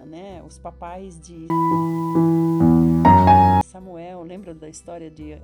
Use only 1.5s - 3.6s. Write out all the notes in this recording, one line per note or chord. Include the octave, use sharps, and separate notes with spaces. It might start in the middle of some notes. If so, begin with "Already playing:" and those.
Already playing: E3 B5
E3
E3
E2
F#2 A#5
G#5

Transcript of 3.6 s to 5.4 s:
Samuel. Lembram da história de